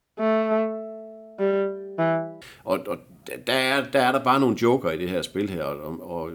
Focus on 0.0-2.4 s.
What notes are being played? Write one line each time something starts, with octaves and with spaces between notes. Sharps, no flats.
A3
G3
E3